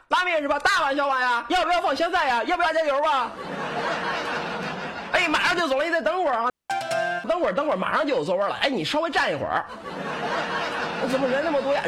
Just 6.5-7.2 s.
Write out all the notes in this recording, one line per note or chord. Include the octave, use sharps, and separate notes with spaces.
F4 G5
E4
F3 F4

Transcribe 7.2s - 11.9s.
等会儿，等会儿，马上就有座位了。哎，你稍微站一会儿。怎么人那么多呀？